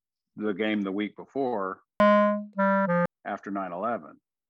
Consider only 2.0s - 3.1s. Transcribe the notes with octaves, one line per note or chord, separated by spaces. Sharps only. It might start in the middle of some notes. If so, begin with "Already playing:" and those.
Already playing: G#3
G3
F3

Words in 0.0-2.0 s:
the game the week before